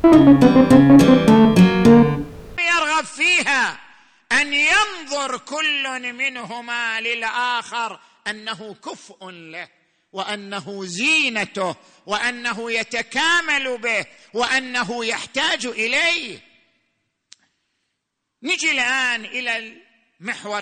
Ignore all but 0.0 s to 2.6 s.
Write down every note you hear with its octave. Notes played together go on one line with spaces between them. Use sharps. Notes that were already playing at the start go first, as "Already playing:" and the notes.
E4
C#3 D#4
C#4
E3 G3 B3
C4
C#3 C4
C#4
E3 G3
C4
D3 A3
F#3 A#3
D3 A#3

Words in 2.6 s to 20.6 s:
يرغب فيها. أن ينظر كل منهما للآخر أنه كفء له. وأنه زينته وأنه يتكامل به وأنه يحتاج إليه. نجي الآن إلى المحور